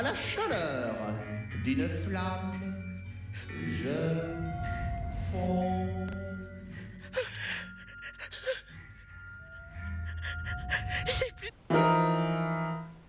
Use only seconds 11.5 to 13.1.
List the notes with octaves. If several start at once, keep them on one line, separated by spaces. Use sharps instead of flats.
E3 F3 D#4 A#4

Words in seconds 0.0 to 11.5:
la chaleur d'une flamme. Je fonds. J'ai plus